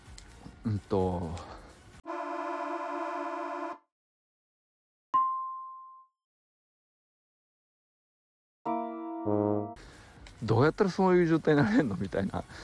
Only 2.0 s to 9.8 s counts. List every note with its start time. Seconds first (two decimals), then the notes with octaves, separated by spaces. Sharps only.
2.06 D4 E4 F4
5.14 C6
8.65 A#3 E4 D6
9.26 G#2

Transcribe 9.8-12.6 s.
どうやったらそういう状態になれるのみたいな